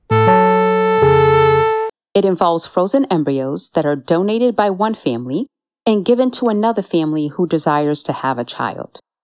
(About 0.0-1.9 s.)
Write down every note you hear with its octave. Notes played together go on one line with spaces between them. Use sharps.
A2 A4
F#3 C#5 A5
F2 C#3 G#4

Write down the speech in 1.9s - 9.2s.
It involves frozen embryos that are donated by one family and given to another family who desires to have a child.